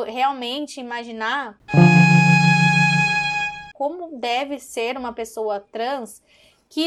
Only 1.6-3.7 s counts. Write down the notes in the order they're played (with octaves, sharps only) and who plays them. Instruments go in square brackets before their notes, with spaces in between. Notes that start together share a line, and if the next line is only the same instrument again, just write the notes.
[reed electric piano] D3 F3 [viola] G#5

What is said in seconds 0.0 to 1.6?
realmente imaginar